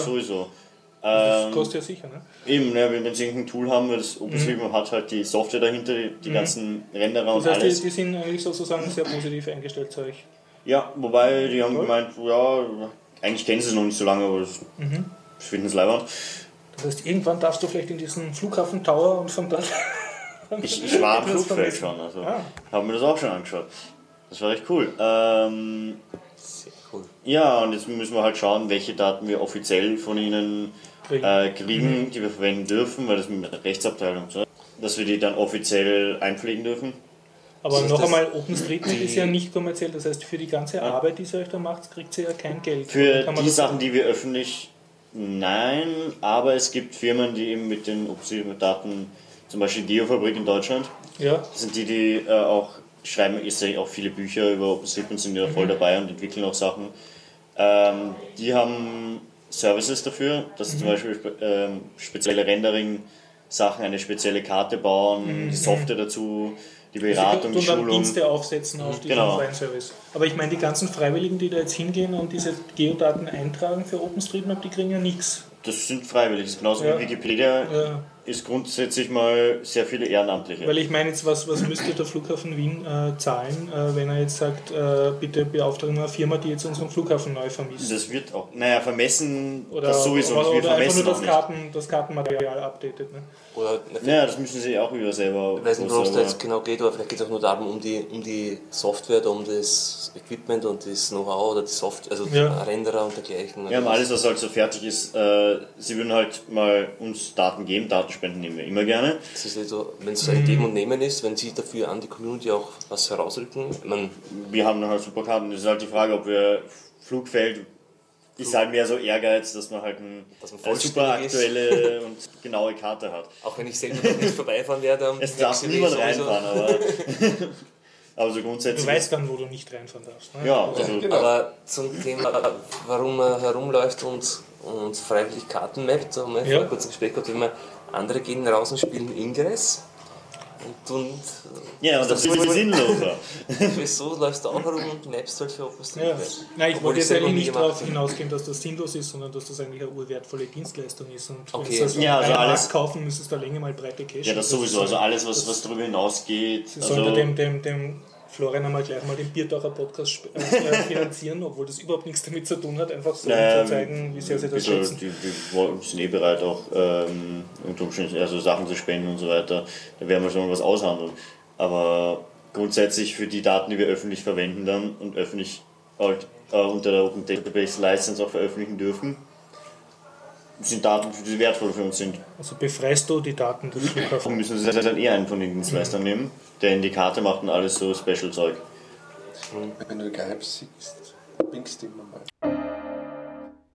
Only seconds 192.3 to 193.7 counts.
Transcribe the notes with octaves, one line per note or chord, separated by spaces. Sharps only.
D2 C4 D4 D#4 D#5 E5